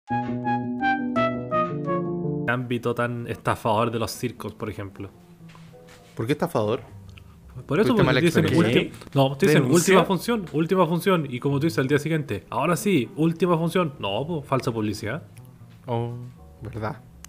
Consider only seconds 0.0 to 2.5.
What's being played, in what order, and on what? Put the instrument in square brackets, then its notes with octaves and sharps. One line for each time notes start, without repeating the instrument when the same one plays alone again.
[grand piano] B2 [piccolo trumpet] G#5
[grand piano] B2
[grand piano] B2 [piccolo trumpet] G#5
[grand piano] B2
[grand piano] D4 [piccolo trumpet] G5
[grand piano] B3
[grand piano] B2 [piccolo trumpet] E5
[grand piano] B3
[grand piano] F3 [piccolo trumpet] D#5
[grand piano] D3
[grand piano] F3 [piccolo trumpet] C#5
[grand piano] F3
D3